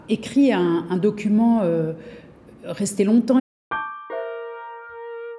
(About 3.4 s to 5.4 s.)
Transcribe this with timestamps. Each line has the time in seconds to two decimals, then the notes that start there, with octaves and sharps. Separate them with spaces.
3.71 A5 C#6 D6 G6
4.10 G4 A#4 C5 E5